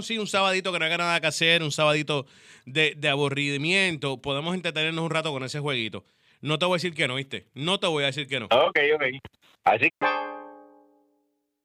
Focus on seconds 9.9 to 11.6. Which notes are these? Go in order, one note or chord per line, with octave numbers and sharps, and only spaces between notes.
D4 G#4 C5 G5 A5 C#6